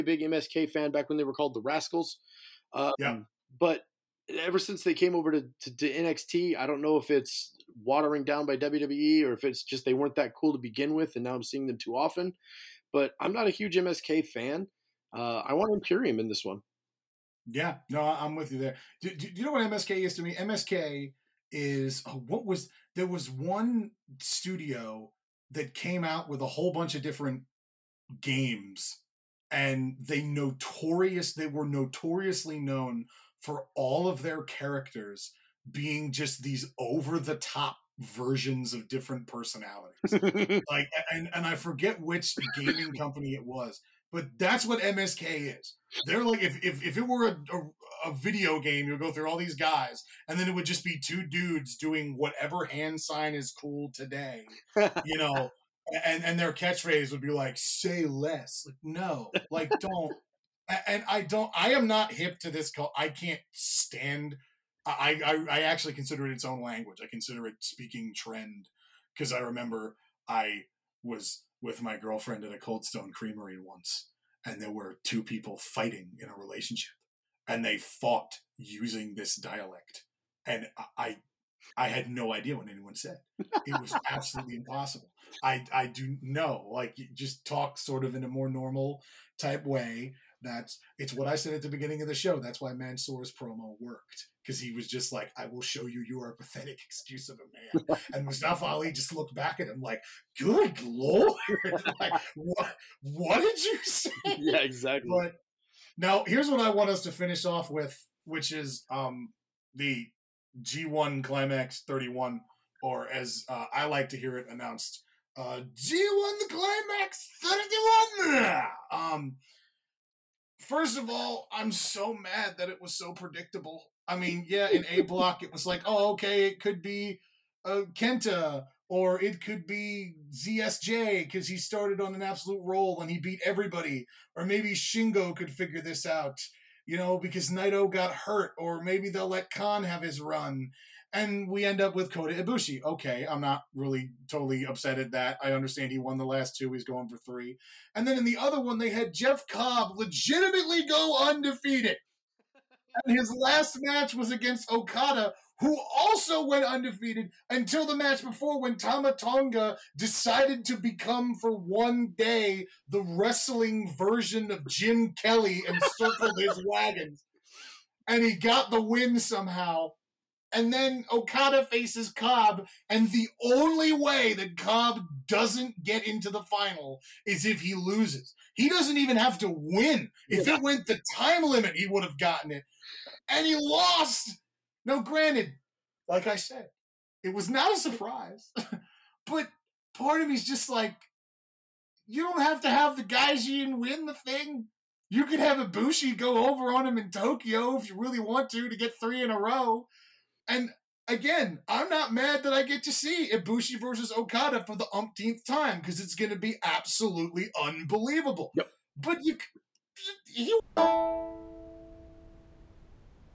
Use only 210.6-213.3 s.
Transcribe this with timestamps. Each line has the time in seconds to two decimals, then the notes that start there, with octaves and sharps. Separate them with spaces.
210.77 E4 A4 E5